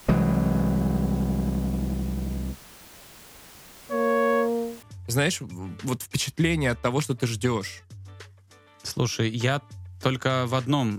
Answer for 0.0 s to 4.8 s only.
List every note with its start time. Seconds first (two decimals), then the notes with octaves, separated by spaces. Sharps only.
0.08 C2 E3 F#3 G#3
3.92 A#3 C#5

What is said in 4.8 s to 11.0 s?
знаешь, вот впечатление от того, что ты ждешь. Слушай, я только в одном.